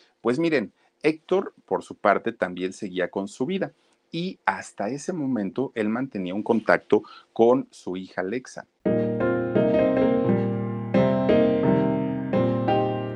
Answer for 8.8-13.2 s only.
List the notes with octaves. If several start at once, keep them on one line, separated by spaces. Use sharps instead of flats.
A#2 G3 A#3 D#4
C4 F4
C3 G3 A#3 D#4
D#4
C4
C4
A#3
A#2 G3
C3 G3 C4
A#3 D#4
C3 D#3 G3
A#2 G3 C4
D#4 G4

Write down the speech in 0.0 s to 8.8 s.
Pues miren, Héctor, por su parte, también seguía con su vida y hasta ese momento él mantenía un contacto con su hija Alexa.